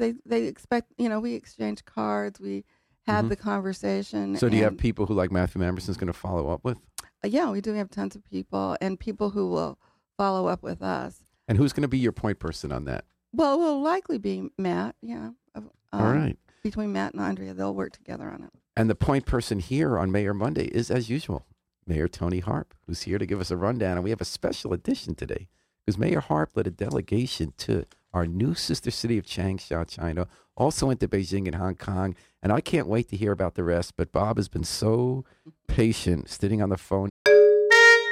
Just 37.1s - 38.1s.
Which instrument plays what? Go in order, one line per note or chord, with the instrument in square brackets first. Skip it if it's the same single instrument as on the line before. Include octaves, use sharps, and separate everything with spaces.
[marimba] G#4 D5
[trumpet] A#4 [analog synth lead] A#6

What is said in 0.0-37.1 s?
they they expect you know we exchange cards, we have Mhm. the conversation. So, do you have people who like Matthew Nemerson's going to follow up with? Uh, yeah, we do have tons of people and people who will follow up with us. And who's going to be your point person on that? Well, it will likely be Matt. Yeah. Um, All right. Between Matt and Andrea, they'll work together on it. And the point person here on Mayor Monday is, as usual, Mayor Toni Harp, who's here to give us a rundown. And we have a special edition today because Mayor Harp led a delegation to our new sister city of Changsha, China, also went to Beijing and Hong Kong. And I can't wait to hear about the rest. But Bob has been so patient, sitting on the phone